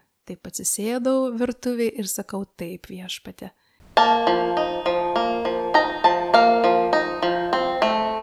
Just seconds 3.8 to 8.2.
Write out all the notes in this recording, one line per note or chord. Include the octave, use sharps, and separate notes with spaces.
A#3 A5
F3
D#4
F3
A#3
F3
D#4 A#5
F3 A5
A#3 F5
F3
D#4
F3
C4
A3